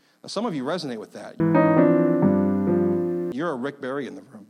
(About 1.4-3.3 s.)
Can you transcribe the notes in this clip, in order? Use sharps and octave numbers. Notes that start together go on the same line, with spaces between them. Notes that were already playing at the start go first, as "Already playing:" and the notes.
Already playing: G#2 E3
C#4 D#4
F3 C4 D4
G2
F3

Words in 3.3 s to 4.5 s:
You're a Rick Barry in the room.